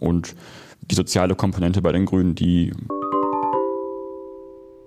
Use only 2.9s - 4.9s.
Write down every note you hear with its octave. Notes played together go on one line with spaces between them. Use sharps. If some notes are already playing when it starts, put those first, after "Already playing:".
Already playing: D4 G4 B4 D5 C#6
D#6
D4 G4 B4 D5 C6
A#5
A5
A5
E4 G4 C5 B5